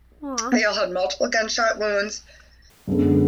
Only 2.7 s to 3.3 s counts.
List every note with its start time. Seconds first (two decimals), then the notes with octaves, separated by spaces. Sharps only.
2.88 F#2 D3 G#3 B3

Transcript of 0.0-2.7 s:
Aw. They all had multiple gunshot wounds,